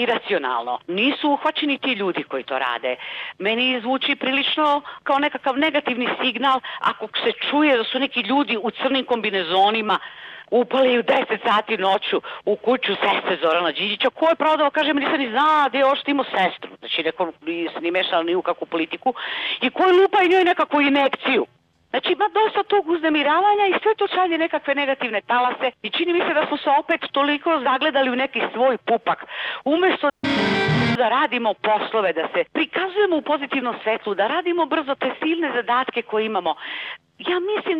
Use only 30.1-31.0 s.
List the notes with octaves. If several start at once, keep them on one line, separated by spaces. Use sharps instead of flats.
C#4 D#4
G3 A3
G4
D#2 B2
A#3